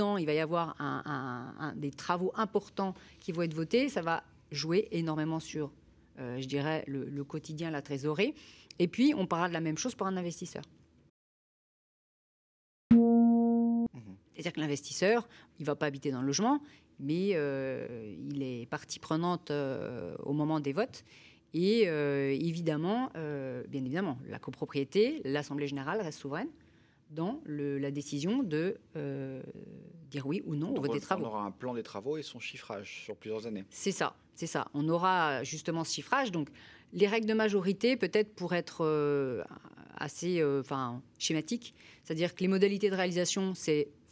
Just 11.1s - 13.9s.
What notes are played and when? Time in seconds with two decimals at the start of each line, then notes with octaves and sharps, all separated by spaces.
12.91 A#3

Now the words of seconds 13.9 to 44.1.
C'est-à-dire que l'investisseur, il ne va pas habiter dans le logement, mais euh, il est partie prenante euh, au moment des votes. Et euh, évidemment, bien évidemment, la copropriété, l'Assemblée générale reste souveraine dans le- la décision de dire oui ou non au vote des travaux. On aura un plan des travaux et son chiffrage sur plusieurs années. C'est ça, c'est ça. On aura justement ce chiffrage. Donc, les règles de majorité, peut-être pour être euh, assez euh, enfin, schématique, c'est-à-dire que les modalités de réalisation, c'est